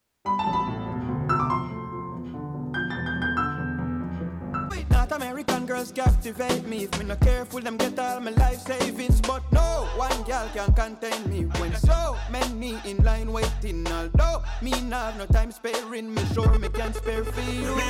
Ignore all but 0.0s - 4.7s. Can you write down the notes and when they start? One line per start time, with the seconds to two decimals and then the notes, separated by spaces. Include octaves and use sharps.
0.25 G3 B5
0.39 A5
0.47 A1
0.53 B5
0.67 A2
0.88 E1
1.08 D2
1.29 C3 E6
1.40 D6
1.50 F3 C6
1.71 A3
1.92 F3
2.12 E2
2.34 D3
2.54 E1
2.74 F3 G6
2.90 A6
2.96 E2
3.06 G6
3.16 E2
3.22 G6
3.37 D3 E6
3.58 E2
3.79 E2
4.00 F2
4.20 E3
4.41 G1
4.54 E6